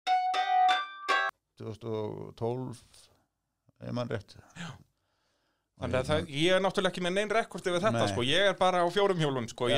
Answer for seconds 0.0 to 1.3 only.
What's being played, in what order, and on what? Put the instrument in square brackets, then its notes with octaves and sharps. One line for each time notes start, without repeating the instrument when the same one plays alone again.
[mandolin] F#5
G4 D#5 F#5
D6 F#6 G6
G4 C#5 E5